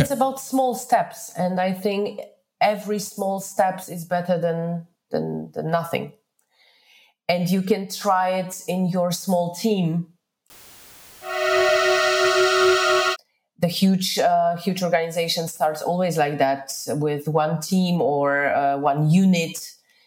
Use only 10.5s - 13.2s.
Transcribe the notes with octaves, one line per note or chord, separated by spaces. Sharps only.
F#4 D#5 E5 F6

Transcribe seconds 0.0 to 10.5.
it's about small steps. And I think every small steps is better than, than, than nothing. And you can try it in your small team.